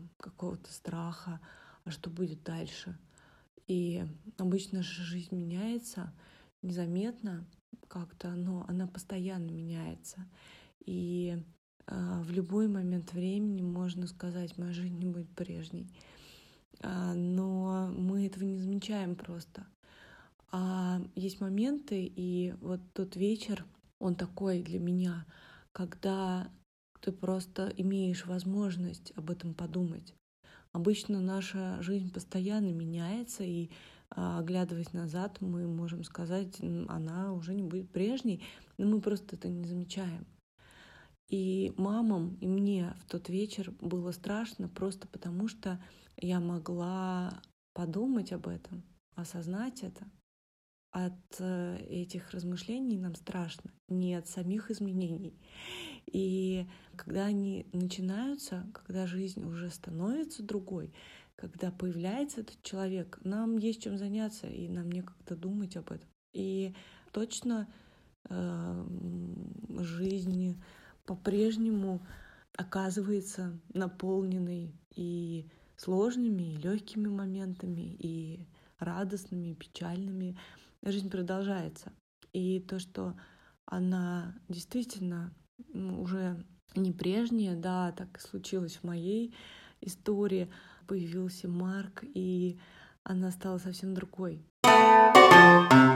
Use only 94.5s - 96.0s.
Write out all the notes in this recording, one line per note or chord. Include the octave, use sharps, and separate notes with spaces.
A3 B3
F#4 C5 D5
F3 C5
C3